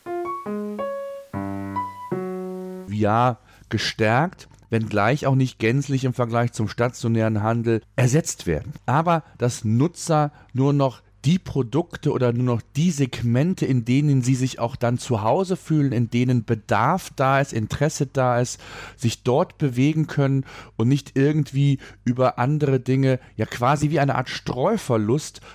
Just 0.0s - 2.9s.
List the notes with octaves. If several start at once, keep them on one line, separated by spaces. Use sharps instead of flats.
F4
C#6
G#3
C#5
G2
B5
F#3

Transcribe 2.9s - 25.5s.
VR gestärkt wenngleich auch nicht gänzlich im Vergleich zum stationären Handel ersetzt werden. Aber dass Nutzer nur noch die Produkte oder nur noch die Segmente, in denen sie sich auch dann zu Hause fühlen, in denen Bedarf da ist, Interesse da ist, sich dort bewegen können und nicht irgendwie über andere Dinge, ja quasi wie eine Art Streuverlust